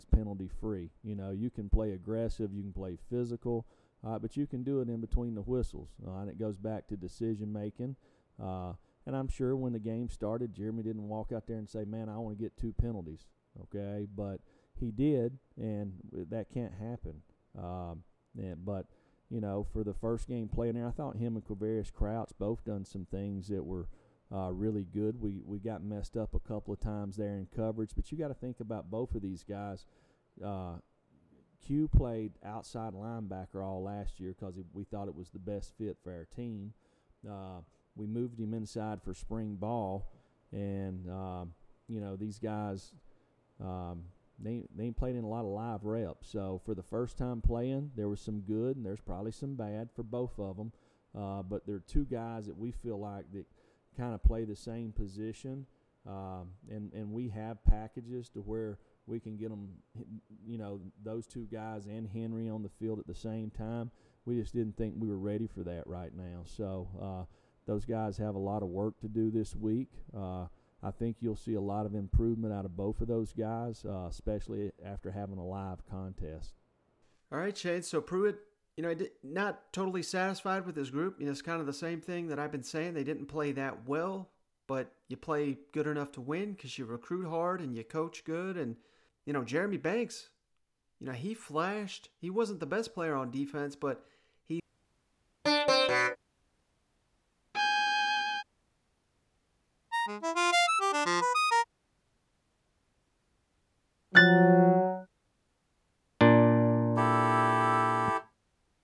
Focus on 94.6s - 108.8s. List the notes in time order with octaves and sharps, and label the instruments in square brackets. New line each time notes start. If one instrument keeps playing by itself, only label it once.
[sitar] D4
C4
B2
[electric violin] G#5 G6
[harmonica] A#5
G#3
E4
F4
F5
E6
G4
D4
F3
B4
D#6
A#4
[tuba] F3 [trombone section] F#3 [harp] F#6 A6
[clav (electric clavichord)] A#2 D4
[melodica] E4 G4 A4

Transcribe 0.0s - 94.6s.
penalty free. You know, you can play aggressive, you can play physical, uh, but you can do it in between the whistles. Uh, and it goes back to decision making. Uh, and I'm sure when the game started, Jeremy didn't walk out there and say, "Man, I want to get two penalties." Okay, but he did, and that can't happen. Um, and, but you know, for the first game playing there, I thought him and Quavaris Crouch both done some things that were uh, really good. We we got messed up a couple of times there in coverage, but you got to think about both of these guys. Uh, Q played outside linebacker all last year because we thought it was the best fit for our team. Uh, we moved him inside for spring ball, and um, you know these guys. Um, they, they ain't played in a lot of live reps. So for the first time playing, there was some good and there's probably some bad for both of them. Uh, but there are two guys that we feel like that kind of play the same position, um, and and we have packages to where we can get them, you know, those two guys and Henry on the field at the same time. We just didn't think we were ready for that right now. So uh, those guys have a lot of work to do this week. Uh, I think you'll see a lot of improvement out of both of those guys, uh, especially after having a live contest. All right, Shane. So Pruitt, you know, not totally satisfied with his group. You know, it's kind of the same thing that I've been saying. They didn't play that well, but you play good enough to win because you recruit hard and you coach good. And you know, Jeremy Banks, you know, he flashed. He wasn't the best player on defense, but he